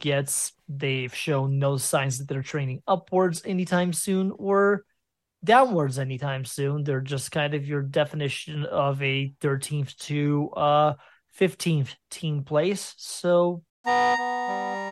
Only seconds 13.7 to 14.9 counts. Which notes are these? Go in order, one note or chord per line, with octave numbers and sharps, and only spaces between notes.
B3 A#5
B3
G3